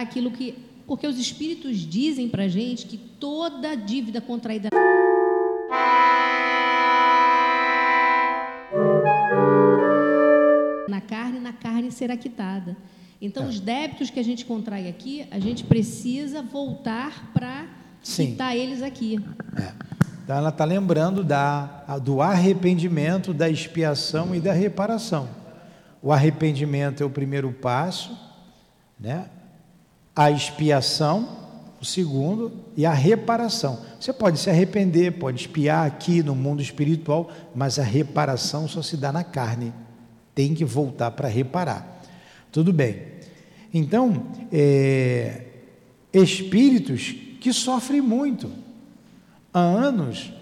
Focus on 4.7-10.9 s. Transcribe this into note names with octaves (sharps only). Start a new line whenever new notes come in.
F4 F#4 A4 G#5 A6
B3 C4 E4
D3 D#3 G#3 F#4 G#4 D5
G#5
C#3 G3 D4 G4 A#4 B4
D4 A4 C#5 D5